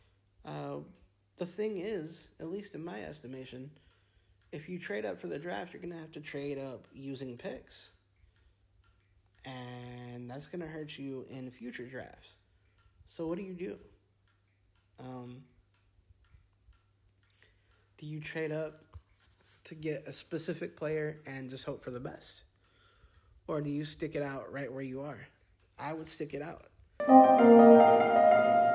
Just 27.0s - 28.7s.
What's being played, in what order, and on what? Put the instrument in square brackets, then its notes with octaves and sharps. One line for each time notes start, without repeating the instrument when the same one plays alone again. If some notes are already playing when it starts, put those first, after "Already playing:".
Already playing: [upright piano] D5
[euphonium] C4 [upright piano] D#5
[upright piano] G5
[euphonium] A#3 [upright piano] F5
[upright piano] D#5
G5
F5
F5
D#5
F5